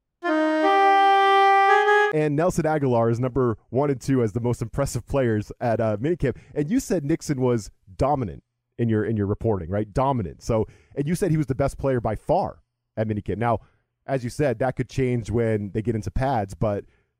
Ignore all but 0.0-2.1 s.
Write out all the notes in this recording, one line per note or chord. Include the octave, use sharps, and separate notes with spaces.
F4
D#4
G4
G#4
G#4